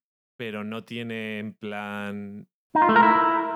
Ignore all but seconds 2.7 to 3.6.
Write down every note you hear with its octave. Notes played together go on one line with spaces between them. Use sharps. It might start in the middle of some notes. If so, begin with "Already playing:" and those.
D#4
F4
A3
A#4
E4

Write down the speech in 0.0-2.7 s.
Pero no tiene en plan